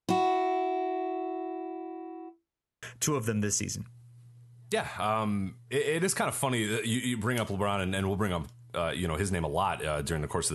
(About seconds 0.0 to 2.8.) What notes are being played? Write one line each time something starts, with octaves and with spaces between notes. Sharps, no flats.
E4 F#4